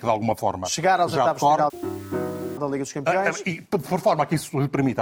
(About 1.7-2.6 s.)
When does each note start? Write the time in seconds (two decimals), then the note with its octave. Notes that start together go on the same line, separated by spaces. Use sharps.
1.73 F4
1.83 G2 E4 F#4
2.12 D3 F#3 B3 D#4 E4 F#4
2.41 E4 F#4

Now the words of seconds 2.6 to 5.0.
da Liga dos Campeões. E, por forma que isso lhe permita